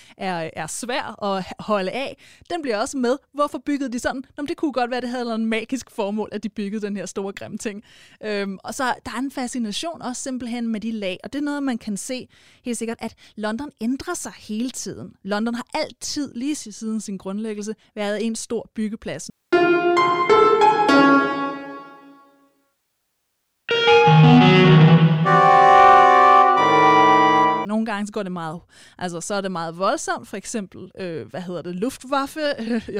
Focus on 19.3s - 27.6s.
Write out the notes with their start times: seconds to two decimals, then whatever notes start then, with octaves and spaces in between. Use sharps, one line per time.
19.52 F4
19.97 C6
20.29 A4
20.61 G#5
20.89 C#4
23.71 A#4
23.87 G#5
24.07 D#3
24.23 B3
24.41 F#3
24.65 D#3
24.81 E3
25.25 C4 F#4 G4 D5
26.56 A2 D#3 B5 D6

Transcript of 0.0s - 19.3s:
er, er svær at holde af. Den bliver også med. Hvorfor byggede de sådan? Nå, det kunne godt være, at det havde en magisk formål, at de byggede den her store grimme ting. Øhm, og så der er en fascination også simpelthen med de lag, og det er noget, man kan se helt sikkert, at London ændrer sig hele tiden. London har altid, lige siden sin grundlæggelse, været en stor byggeplads.